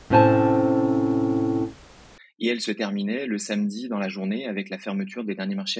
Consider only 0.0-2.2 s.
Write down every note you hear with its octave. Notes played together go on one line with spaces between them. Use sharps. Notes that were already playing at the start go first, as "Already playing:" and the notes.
A2 C3 C#4 C5 G#5 A5